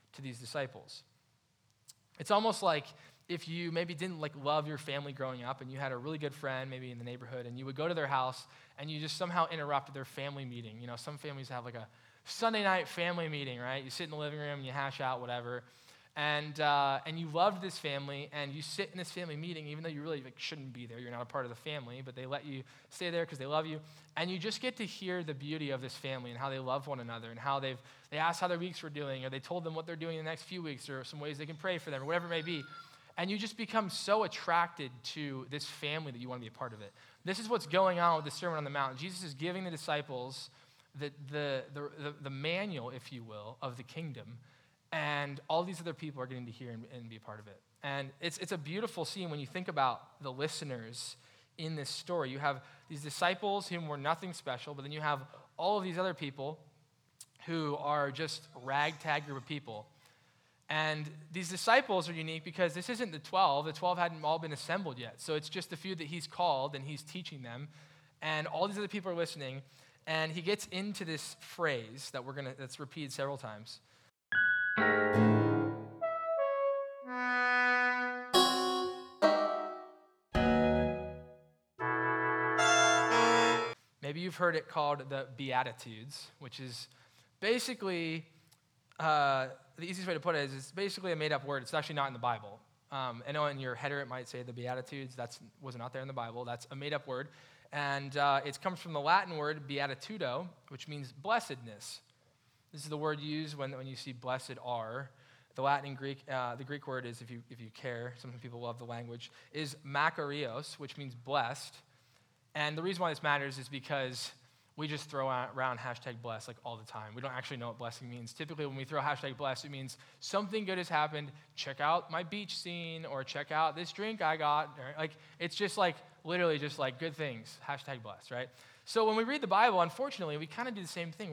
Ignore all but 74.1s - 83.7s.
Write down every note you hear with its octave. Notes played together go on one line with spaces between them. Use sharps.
F#6 G#6
G#2 A3 G4 A#4
A2 D3 E3
E5
C#5
B3
C4 F#4 C#5
G#3 D#4 F#4 G4 E5
D#2 F#3 B4 D#5 G#5
B2 E4 A4
E5 F5 A5
A#3 C#4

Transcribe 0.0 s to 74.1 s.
to these disciples. It's almost like if you maybe didn't like love your family growing up and you had a really good friend maybe in the neighborhood and you would go to their house and you just somehow interrupted their family meeting. You know, some families have like a Sunday night family meeting, right? You sit in the living room and you hash out whatever and, uh, and you loved this family, and you sit in this family meeting, even though you really like, shouldn't be there. You're not a part of the family, but they let you stay there because they love you. And you just get to hear the beauty of this family and how they love one another and how they've, they asked how their weeks were doing, or they told them what they're doing in the next few weeks, or some ways they can pray for them, or whatever it may be. And you just become so attracted to this family that you want to be a part of it. This is what's going on with the Sermon on the Mount. Jesus is giving the disciples the, the, the, the, the manual, if you will, of the kingdom and all these other people are getting to hear and, and be a part of it. And it's, it's a beautiful scene when you think about the listeners in this story. You have these disciples whom were nothing special, but then you have all of these other people who are just ragtag group of people. And these disciples are unique because this isn't the 12. The 12 hadn't all been assembled yet. So it's just the few that he's called and he's teaching them. And all these other people are listening. And he gets into this phrase that we're gonna that's repeated several times.